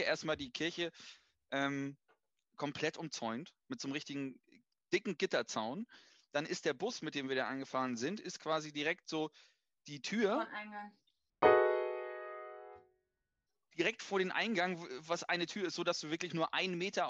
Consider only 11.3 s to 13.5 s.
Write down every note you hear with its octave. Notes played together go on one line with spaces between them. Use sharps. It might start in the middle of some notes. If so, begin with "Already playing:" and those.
F#4 G#4 A4 B4 D#5 F#5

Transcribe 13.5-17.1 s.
Direkt vor den Eingang, was eine Tür ist, so dass du wirklich nur einen Meter